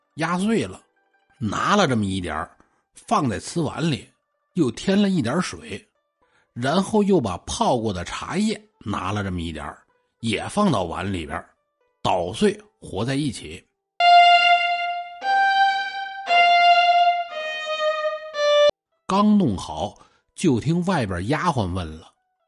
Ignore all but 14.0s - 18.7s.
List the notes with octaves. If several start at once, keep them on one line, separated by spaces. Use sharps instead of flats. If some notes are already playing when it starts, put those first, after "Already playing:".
Already playing: F5
G5
F5
D#5
D5